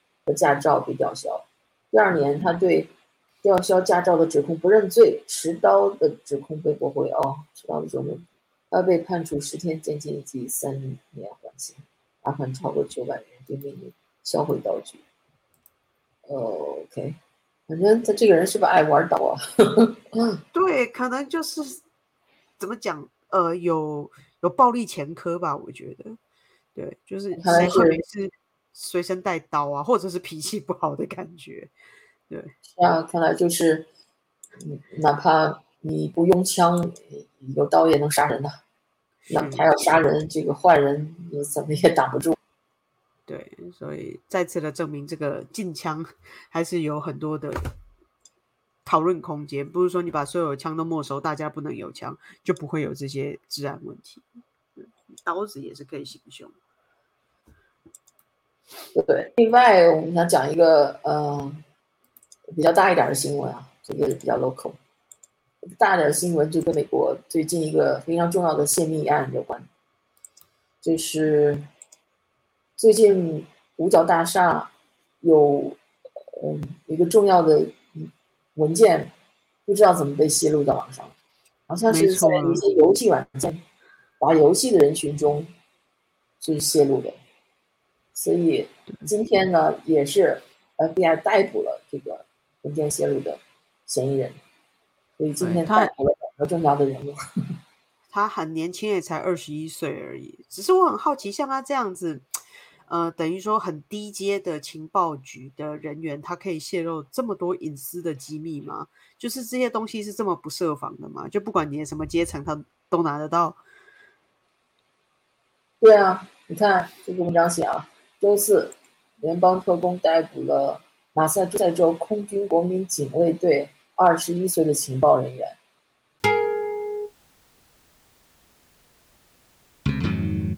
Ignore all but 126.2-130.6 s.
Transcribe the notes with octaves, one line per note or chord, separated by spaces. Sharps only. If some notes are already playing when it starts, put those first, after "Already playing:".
G#4 A#4
C#2 C3
F2 G#2 D#3 F#3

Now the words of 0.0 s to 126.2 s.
的驾照被吊销，第二年他对吊销驾照的指控不认罪，持刀的指控被驳回。哦，持刀的指控，他被判处十天监禁以及三年缓刑，罚款超过九百元，并命令销毁刀具。，OK。反正他这个人是不是爱玩刀啊？对，可能就是怎么讲，呃，有有暴力前科吧？我觉得，对，就是谁会没事随身带刀啊，或者是脾气不好的感觉。对，是啊，看来就是，嗯，哪怕你不用枪，有刀也能杀人的。那他要杀人，这个坏人你怎么也挡不住。对，所以再次的证明，这个禁枪还是有很多的讨论空间。不是说你把所有枪都没收，大家不能有枪，就不会有这些治安问题。刀子也是可以行凶。对，另外我们想讲一个嗯 比较大一点的新闻啊，这个比较 local。大点的新闻就跟美国最近一个非常重要的泄密案有关，就是。最近五角大厦有嗯一个重要的文件，不知道怎么被泄露到网上，好像是在一些游戏软件打游戏的人群中是泄露的，所以今天呢也是 FBI 逮捕了这个 文件泄露的嫌疑人，所以今天逮捕了两个重要的人物。他很年轻，也才二十一岁而已。只是我很好奇，像他这样子。呃，等于说很低阶的情报局的人员，他可以泄露这么多隐私的机密吗？就是这些东西是这么不设防的吗？就不管你什么阶层，他都拿得到？对啊，你看这个文章写啊，周四，联邦特工逮捕了马萨诸塞州空军国民警卫队二十一岁的情报人员